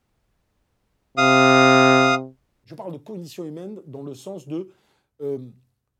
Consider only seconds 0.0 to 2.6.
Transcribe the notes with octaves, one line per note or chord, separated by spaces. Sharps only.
C3 F5 D#6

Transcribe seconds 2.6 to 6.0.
Je parle de conditions humaines dans le sens de, euh,